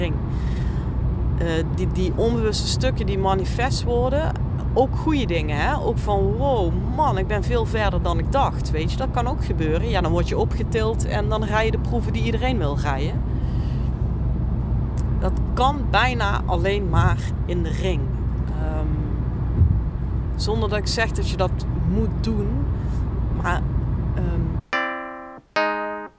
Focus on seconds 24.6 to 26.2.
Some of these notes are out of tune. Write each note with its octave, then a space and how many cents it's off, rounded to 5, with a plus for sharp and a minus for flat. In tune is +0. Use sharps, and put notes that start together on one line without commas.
C4 +0 E4 +35 D5 +0
G#3 +5 D#4 +0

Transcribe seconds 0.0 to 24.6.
ring. die, die onbewuste stukken die manifest worden, ook goede dingen. Hè? Ook van wow, man, ik ben veel verder dan ik dacht. Weet je, dat kan ook gebeuren. Ja, dan word je opgetild en dan rij je de proeven die iedereen wil rijden. Dat kan bijna alleen maar in de ring. Um, zonder dat ik zeg dat je dat moet doen. Maar